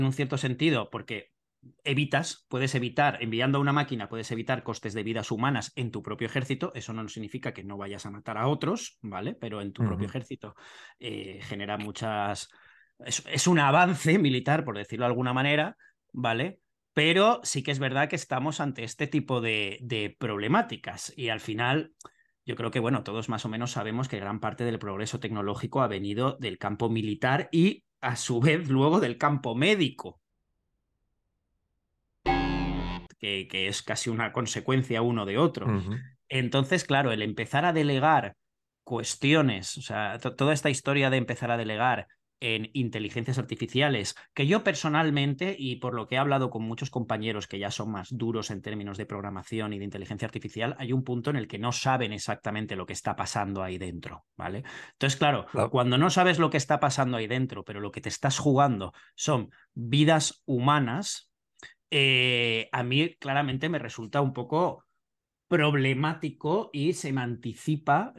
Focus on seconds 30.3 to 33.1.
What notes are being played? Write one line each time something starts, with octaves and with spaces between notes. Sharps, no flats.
F1 F2 D3 C#4 F4 G5